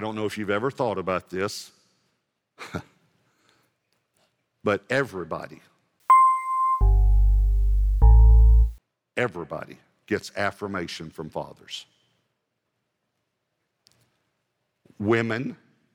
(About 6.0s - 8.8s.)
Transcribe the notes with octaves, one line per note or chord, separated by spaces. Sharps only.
C6
G1
A1